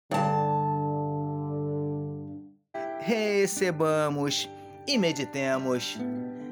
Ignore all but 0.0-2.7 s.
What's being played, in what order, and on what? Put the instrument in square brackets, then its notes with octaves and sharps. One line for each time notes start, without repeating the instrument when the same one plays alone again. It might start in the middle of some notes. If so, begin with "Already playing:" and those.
[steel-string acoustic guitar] G2 A5 [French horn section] D3